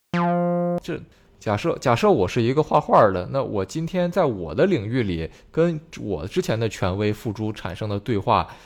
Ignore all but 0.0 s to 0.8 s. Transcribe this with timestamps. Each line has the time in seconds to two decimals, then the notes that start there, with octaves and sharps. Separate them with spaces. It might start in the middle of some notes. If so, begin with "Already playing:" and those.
0.14 F3